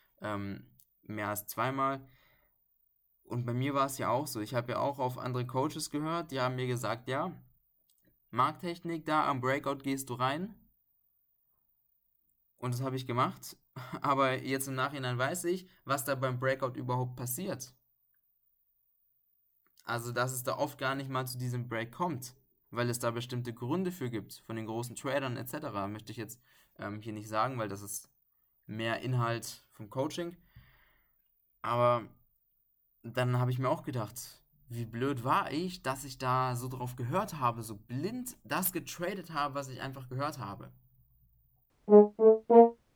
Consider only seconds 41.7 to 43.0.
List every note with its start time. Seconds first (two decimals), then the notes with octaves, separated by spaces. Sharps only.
41.89 G#3
42.20 A3
42.50 A#3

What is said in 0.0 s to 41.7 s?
ähm, mehr als zweimal. Und bei mir war es ja auch so. Ich habe ja auch auf andere Coaches gehört, die haben mir gesagt, ja, Markttechnik, da am Breakout gehst du rein. Und das habe ich gemacht. Aber jetzt im Nachhinein weiß ich, was da beim Breakout überhaupt passiert. Also, dass es da oft gar nicht mal zu diesem Break kommt, weil es da bestimmte Gründe für gibt, von den großen Tradern etc. Möchte ich jetzt ähm, hier nicht sagen, weil das ist mehr Inhalt vom Coaching. Aber dann habe ich mir auch gedacht, wie blöd war ich, dass ich da so drauf gehört habe, so blind das getradet habe, was ich einfach gehört habe.